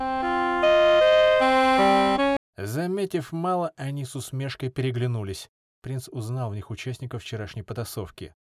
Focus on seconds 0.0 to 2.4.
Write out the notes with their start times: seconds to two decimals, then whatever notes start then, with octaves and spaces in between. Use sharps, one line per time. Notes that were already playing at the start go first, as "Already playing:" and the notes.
Already playing: C4 C5
0.23 F4
0.62 D#5
1.02 C5
1.40 C4
1.79 G3
2.18 C#4